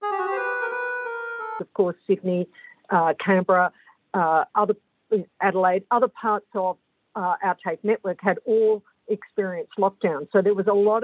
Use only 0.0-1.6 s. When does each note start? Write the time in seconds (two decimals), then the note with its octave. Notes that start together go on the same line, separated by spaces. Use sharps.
0.02 G#4
0.11 G4
0.18 F#4
0.26 G4
0.32 C5
0.36 B4
0.61 A#4
0.71 B4
1.05 A#4
1.39 A4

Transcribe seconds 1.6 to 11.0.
of course, Sydney, uh, Canberra, uh, other Adelaide, other parts of uh, our TAFE network had all experienced lockdown. So there was a lot